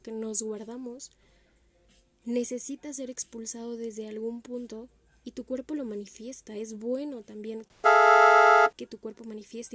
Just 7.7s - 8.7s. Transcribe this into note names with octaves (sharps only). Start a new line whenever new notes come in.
G#4 A4 E5 F5